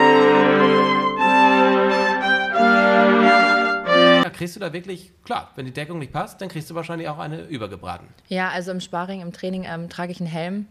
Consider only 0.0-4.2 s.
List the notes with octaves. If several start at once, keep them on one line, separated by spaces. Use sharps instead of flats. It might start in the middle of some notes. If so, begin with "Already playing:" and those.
Already playing: D3 G3 C4 A#5
C6
G3 C4 A5
A5
G5
G3 A#3 D4 F5
F5
F3 C4 D5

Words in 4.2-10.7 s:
ab? Kriegst du da wirklich, klar, wenn die Deckung nicht passt, dann kriegst du wahrscheinlich auch eine übergebraten. Ja, also im Sparring, im Training ähm, trage ich einen Helm.